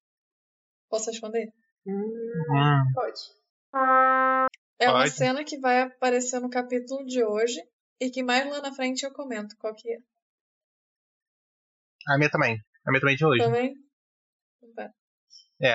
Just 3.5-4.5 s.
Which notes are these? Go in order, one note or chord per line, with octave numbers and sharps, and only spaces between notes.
C4